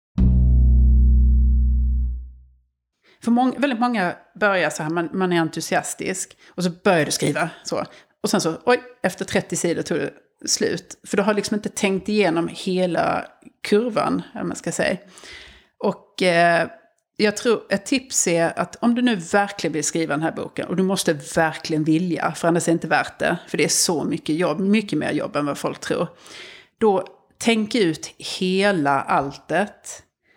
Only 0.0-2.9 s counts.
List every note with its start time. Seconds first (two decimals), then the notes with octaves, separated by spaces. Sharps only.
0.18 B1 A3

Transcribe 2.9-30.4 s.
För många, väldigt många börjar så här, man, man är entusiastisk och så börjar du skriva så. Och sen så, oj, efter 30 sidor tog det slut. För du har liksom inte tänkt igenom hela kurvan, eller man ska säga. Och eh, jag tror ett tips är att om du nu verkligen vill skriva den här boken, och du måste verkligen vilja, för annars är det inte värt det, för det är så mycket jobb, mycket mer jobb än vad folk tror. Då tänk ut hela alltet